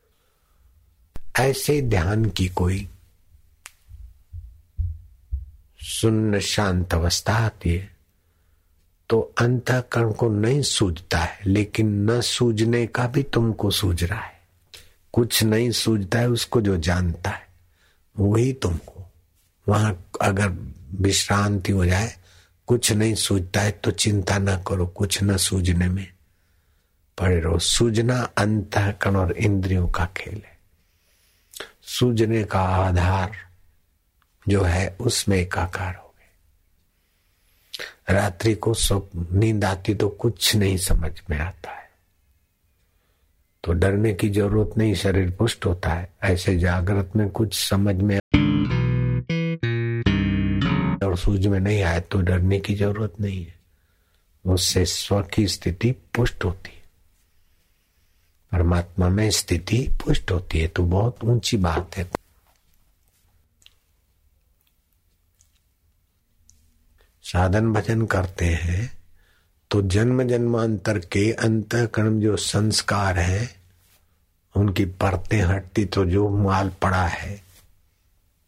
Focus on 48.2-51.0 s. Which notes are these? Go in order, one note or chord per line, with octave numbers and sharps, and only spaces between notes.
G#1 C#2 D3 D4
B1 B2 E3
E3
A#2
C2 G2 C3 D#3
E1 D2 C#3 F#3